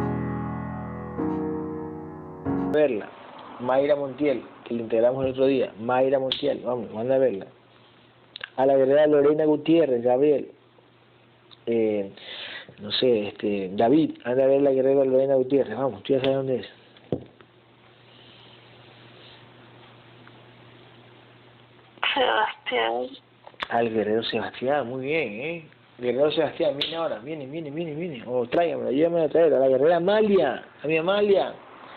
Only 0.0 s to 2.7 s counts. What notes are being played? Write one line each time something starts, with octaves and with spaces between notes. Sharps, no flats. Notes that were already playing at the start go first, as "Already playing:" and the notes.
Already playing: E2 B2 G#3 C#4
F#2 D#3 F#3 A#3 D#4
C#2 C#3 F#3 A#3 C#4